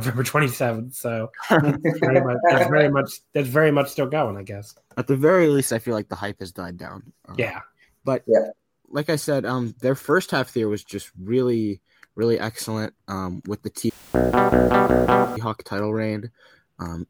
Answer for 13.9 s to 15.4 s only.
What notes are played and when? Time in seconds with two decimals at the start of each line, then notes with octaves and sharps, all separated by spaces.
14.15 B1
14.33 B2 G3
14.52 B1
14.71 B2 G3
14.90 B1
15.08 B2 G3